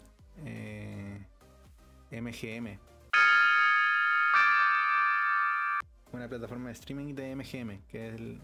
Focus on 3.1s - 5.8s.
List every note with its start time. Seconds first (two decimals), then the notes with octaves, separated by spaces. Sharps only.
3.13 D#6 F6 G#6 A6 C#7 D#7
4.34 D6 G6 A6 D7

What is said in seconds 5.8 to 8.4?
Una plataforma de streaming de MGM, que es